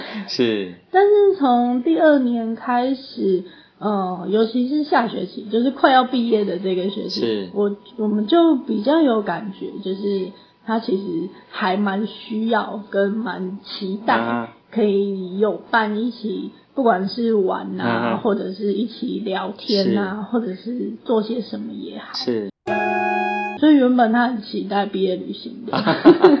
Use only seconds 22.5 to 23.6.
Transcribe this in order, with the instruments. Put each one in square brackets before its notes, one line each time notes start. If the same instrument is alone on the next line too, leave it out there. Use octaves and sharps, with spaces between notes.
[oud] G#3 [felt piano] F4 E5 G#6 [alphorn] F#4 [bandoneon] G#5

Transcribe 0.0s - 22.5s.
是。但是从第二年开始，呃，尤其是下学期，就是快要毕业的这个学期，我我们就比较有感觉，就是他其实还蛮需要跟蛮期待，可以有伴一起。不管是玩啊，或者是一起聊天啊，或者是做些什么也好，是。